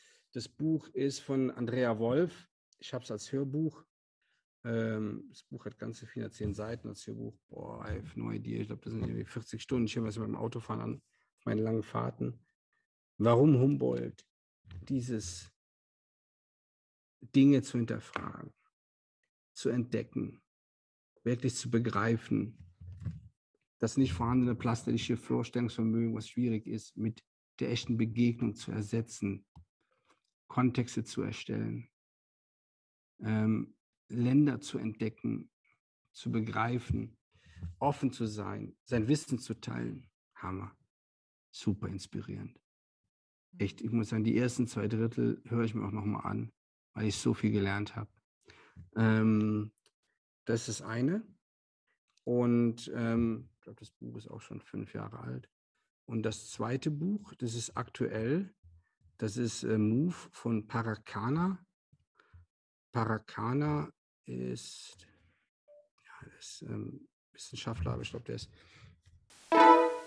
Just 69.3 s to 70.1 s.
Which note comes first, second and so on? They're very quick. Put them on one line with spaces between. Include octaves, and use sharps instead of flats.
E4 A4 D#4 B4